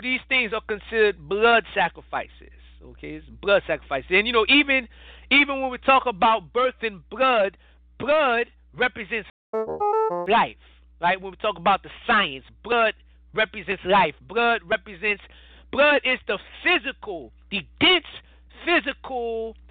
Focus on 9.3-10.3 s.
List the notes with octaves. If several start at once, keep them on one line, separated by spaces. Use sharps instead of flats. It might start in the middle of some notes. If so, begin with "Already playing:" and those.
A3
D#2
G#4
A4
F3